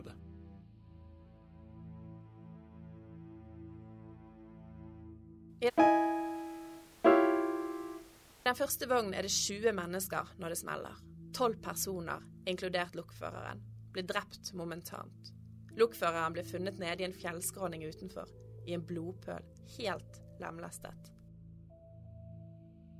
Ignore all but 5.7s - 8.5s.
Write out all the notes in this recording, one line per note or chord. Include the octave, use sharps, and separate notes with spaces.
E4 D#5 G#5
E4 F4 G4 C#5 F5 E6